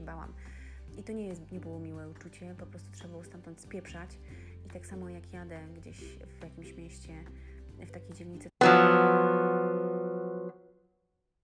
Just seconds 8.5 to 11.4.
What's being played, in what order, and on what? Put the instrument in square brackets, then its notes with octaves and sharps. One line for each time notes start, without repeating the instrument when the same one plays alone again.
[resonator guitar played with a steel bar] F3 F#3 B3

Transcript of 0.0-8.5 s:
bałam. I to nie, jest, nie było miłe uczucie, po prostu trzeba było stamtąd spieprzać. I tak samo jak jadę gdzieś w jakimś mieście, w takiej dzielnicy,